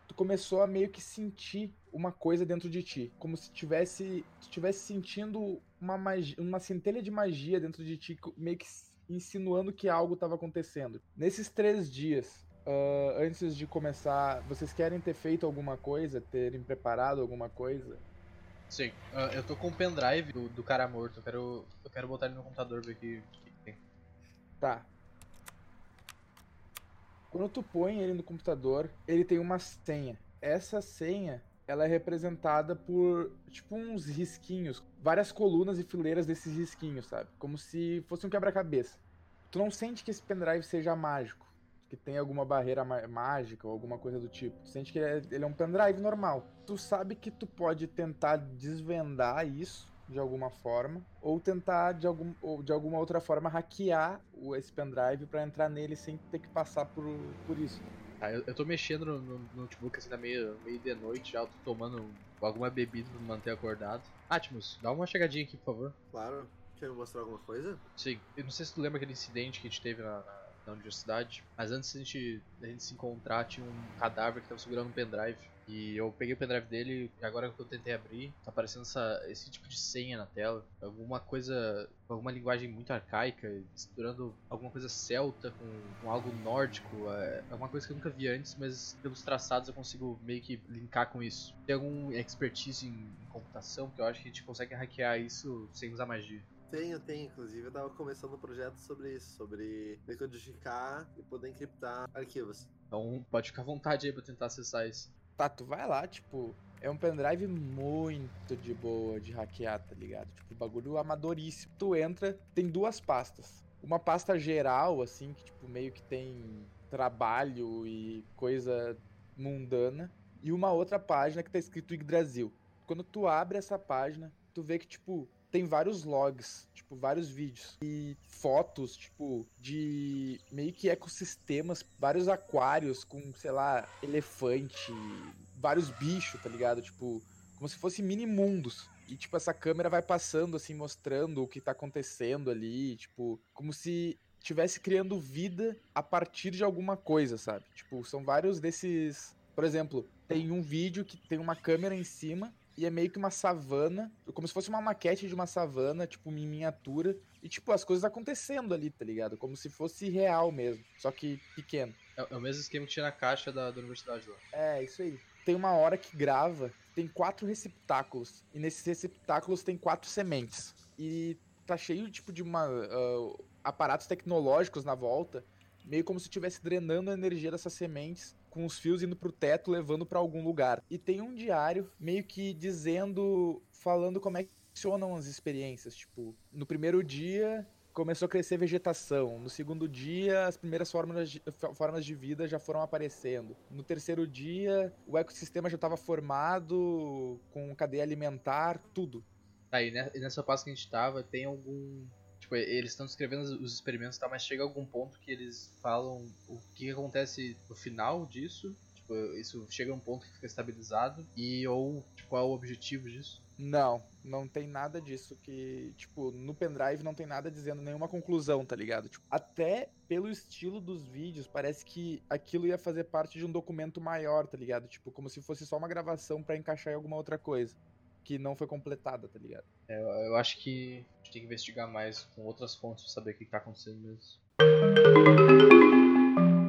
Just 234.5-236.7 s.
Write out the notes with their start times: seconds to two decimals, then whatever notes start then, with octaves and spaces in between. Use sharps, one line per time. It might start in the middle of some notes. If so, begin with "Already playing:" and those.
234.59 D#3 A#4
234.82 G3
234.96 A#4
235.05 D#3 G#4
235.16 D#4
235.26 D#3 D#4
235.38 G4
235.48 C4 G4
235.60 G#4
235.70 C4 F4
235.81 D#4
235.92 C4
236.15 C4
236.37 F3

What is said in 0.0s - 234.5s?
Tu começou a meio que sentir uma coisa dentro de ti, como se tivesse, tu tivesse sentindo uma magia, uma centelha de magia dentro de ti, meio que insinuando que algo estava acontecendo. Nesses três dias, uh, antes de começar, vocês querem ter feito alguma coisa, terem preparado alguma coisa? Sim, uh, eu tô com o pendrive do, do cara morto. Eu quero, eu quero botar ele no computador ver o que, que tem. Tá, quando tu põe ele no computador, ele tem uma senha. Essa senha, ela é representada por tipo uns risquinhos, várias colunas e fileiras desses risquinhos, sabe? Como se fosse um quebra-cabeça. Tu não sente que esse pendrive seja mágico, que tem alguma barreira mágica ou alguma coisa do tipo. Tu sente que ele é, ele é um pendrive normal. Tu sabe que tu pode tentar desvendar isso de alguma forma, ou tentar de, algum, ou de alguma outra forma hackear o, esse pendrive para entrar nele sem ter que passar por, por isso. Ah, eu, eu tô mexendo no, no, no notebook assim, tá meio, meio de noite já, eu tô tomando alguma bebida pra me manter acordado. Atmos, dá uma chegadinha aqui, por favor. Claro. Quer me mostrar alguma coisa? Sim. Eu não sei se tu lembra aquele incidente que a gente teve na, na na universidade. Mas antes da gente, da gente se encontrar, tinha um cadáver que tava segurando um pendrive. E eu peguei o pendrive dele e agora que eu tentei abrir, tá aparecendo essa, esse tipo de senha na tela. Alguma coisa, alguma linguagem muito arcaica, misturando alguma coisa celta com, com algo nórdico. É, é uma coisa que eu nunca vi antes, mas pelos traçados eu consigo meio que linkar com isso. Tem algum expertise em computação que eu acho que a gente consegue hackear isso sem usar magia. Tenho, tenho. Inclusive, eu tava começando um projeto sobre isso, sobre decodificar e poder encriptar arquivos. Então, pode ficar à vontade aí pra tentar acessar isso. Tá, tu vai lá, tipo, é um pendrive muito de boa de hackear, tá ligado? Tipo, bagulho amadoríssimo. Tu entra, tem duas pastas. Uma pasta geral, assim, que, tipo, meio que tem trabalho e coisa mundana. E uma outra página que tá escrito Yggdrasil. Quando tu abre essa página, tu vê que, tipo, tem vários logs, tipo, vários vídeos e fotos, tipo, de meio que ecossistemas, vários aquários com, sei lá, elefante, vários bichos, tá ligado? Tipo, como se fossem mini mundos. E, tipo, essa câmera vai passando, assim, mostrando o que tá acontecendo ali, tipo, como se estivesse criando vida a partir de alguma coisa, sabe? Tipo, são vários desses. Por exemplo, tem um vídeo que tem uma câmera em cima e é meio que uma savana, como se fosse uma maquete de uma savana, tipo, em miniatura. E, tipo, as coisas acontecendo ali, tá ligado? Como se fosse real mesmo, só que pequeno. É, é o mesmo esquema que tinha na caixa da, da universidade lá. É, isso aí. Tem uma hora que grava, tem quatro receptáculos. E nesses receptáculos tem quatro sementes. E tá cheio, tipo, de uma. Uh, aparatos tecnológicos na volta. Meio como se estivesse drenando a energia dessas sementes com os fios indo pro teto, levando para algum lugar. E tem um diário meio que dizendo, falando como é que funcionam as experiências. Tipo, no primeiro dia começou a crescer vegetação. No segundo dia, as primeiras formas de, formas de vida já foram aparecendo. No terceiro dia, o ecossistema já estava formado, com cadeia alimentar, tudo. Aí, tá, nessa parte que a gente tava, tem algum Tipo, eles estão descrevendo os experimentos, tá, mas chega algum ponto que eles falam o que acontece no final disso. Tipo, isso chega a um ponto que fica estabilizado e ou tipo, qual é o objetivo disso? Não, não tem nada disso que, tipo, no pendrive não tem nada dizendo nenhuma conclusão, tá ligado? Tipo, até pelo estilo dos vídeos, parece que aquilo ia fazer parte de um documento maior, tá ligado? Tipo, como se fosse só uma gravação para encaixar em alguma outra coisa que não foi completada, tá ligado? É, eu acho que a gente tem que investigar mais com outras fontes pra saber o que tá acontecendo mesmo.